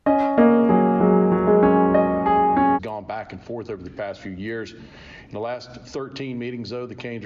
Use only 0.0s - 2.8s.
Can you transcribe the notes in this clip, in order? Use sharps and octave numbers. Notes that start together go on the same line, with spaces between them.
C#4 D#5
A#3 D#5
F#3 G#4
F#3 G#3
F#3
G#3
C#4
D#5
G#4
C#4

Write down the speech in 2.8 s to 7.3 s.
gone back and forth over the past few years. In the last 13 meetings, though, the Canes